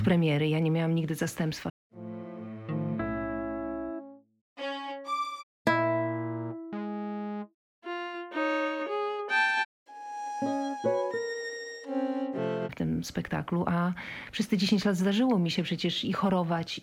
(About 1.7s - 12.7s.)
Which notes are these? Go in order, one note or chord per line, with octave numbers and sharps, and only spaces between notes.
A2 F3
D#3 F3
B1 C#4 E4
C#4
D6
A#2 E4
G#3
F4
D#4 C#5
G#4
G5 A5
G#5
C#4 D#5
F#4 B4 C#5
A#4 A#6
C4 C#4
C3 F3 A3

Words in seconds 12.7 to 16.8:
w tym spektaklu, a przez te 10 lat zdarzyło mi się przecież i chorować,